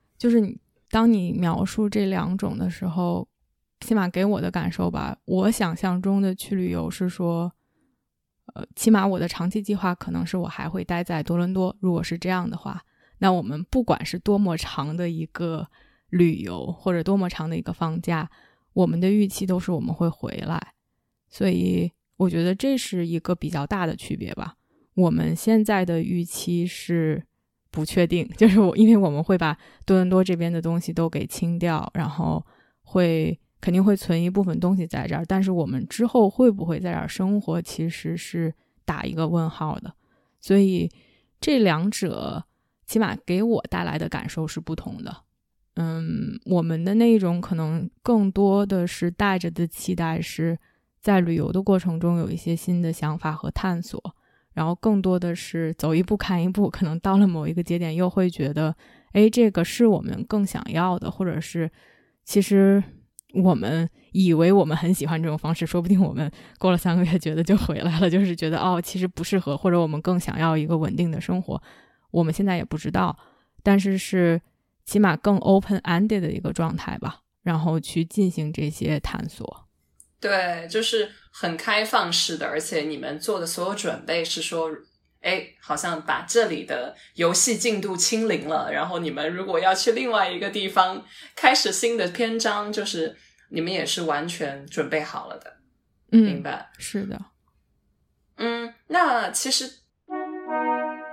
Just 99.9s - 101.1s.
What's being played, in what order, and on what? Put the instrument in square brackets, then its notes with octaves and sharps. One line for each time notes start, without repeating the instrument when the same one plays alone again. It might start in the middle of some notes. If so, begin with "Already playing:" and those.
[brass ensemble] D#4 F#4
B3 D#4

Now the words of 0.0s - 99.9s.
就是你，当你描述这两种的时候，起码给我的感受吧，我想象中的去旅游是说，呃，起码我的长期计划可能是我还会待在多伦多。如果是这样的话，那我们不管是多么长的一个旅游，或者多么长的一个放假，我们的预期都是我们会回来。所以，我觉得这是一个比较大的区别吧。我们现在的预期是不确定， 就是我，因为我们会把多伦多这边的东西都给清掉，然后会肯定会存一部分东西在这儿，但是我们之后会不会在这儿生活，其实是打一个问号的。所以这两者起码给我带来的感受是不同的。嗯，我们的那一种可能更多的是带着的期待，是在旅游的过程中有一些新的想法和探索。然后更多的是走一步看一步，可能到了某一个节点，又会觉得，哎，这个是我们更想要的，或者是其实我们以为我们很喜欢这种方式，说不定我们过了三个月觉得就回来了，就是觉得哦，其实不适合，或者我们更想要一个稳定的生活，我们现在也不知道，但是是 起码更 open ended 的一个状态吧，然后去进行这些探索。对，就是很开放式的，而且你们做的所有准备是说，哎，好像把这里的游戏进度清零了，然后你们如果要去另外一个地方开始新的篇章，就是你们也是完全准备好了的。嗯，明白，是的。嗯，那其实